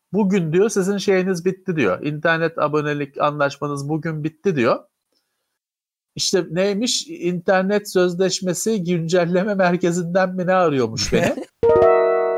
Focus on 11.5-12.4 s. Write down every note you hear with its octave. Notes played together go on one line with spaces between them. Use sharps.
A#4
D#5
F#4
E5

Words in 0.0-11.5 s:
Bugün diyor sizin şeyiniz bitti diyor. İnternet abonelik anlaşmanız bugün bitti diyor. İşte neymiş? İnternet sözleşmesi güncelleme merkezinden mi ne arıyormuş beni?